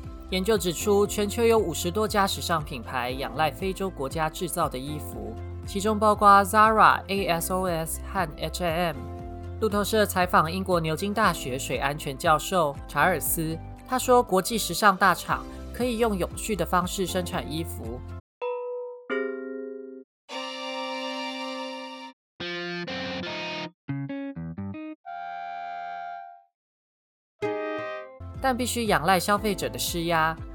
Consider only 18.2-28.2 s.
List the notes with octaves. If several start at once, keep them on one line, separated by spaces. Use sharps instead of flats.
B4 A#5 B5
C4 G4 G#4 C5 F6 A#6
C4 D5 A#5
F3
F#2 C4
F3 D#4
C#3
C#4
E2
G2
D#4
F5 G5
D#4 G4 G#4 D#5
C4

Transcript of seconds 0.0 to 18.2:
研究指出，全球有五十多家时尚品牌仰赖非洲国家制造的衣服。其中包括 Zara、ASOS 和 H&M。路透社采访英国牛津大学水安全教授查尔斯，他说：“国际时尚大厂可以用永续的方式生产衣服，